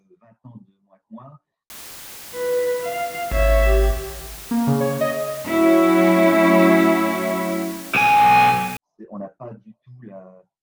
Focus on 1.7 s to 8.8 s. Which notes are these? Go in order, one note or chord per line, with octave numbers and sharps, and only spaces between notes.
B4
F5
G#1 C#5 E5
G4
A#3
C#3
C#5
D#5
F#3 A3 C#4 E4 F#4 C#5
B1 G#5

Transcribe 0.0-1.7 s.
20 ans de moins que moi.